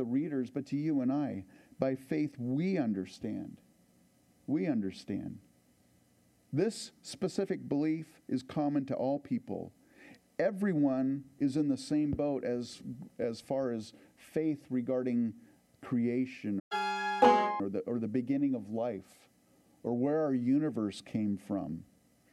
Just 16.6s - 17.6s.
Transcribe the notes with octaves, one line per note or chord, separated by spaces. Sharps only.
G3 F5 G#5
F#3 G#3 A#3 B3 B4 G#5 C6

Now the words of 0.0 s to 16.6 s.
readers, but to you and I. By faith, we understand. We understand. This specific belief is common to all people everyone is in the same boat as, as far as faith regarding creation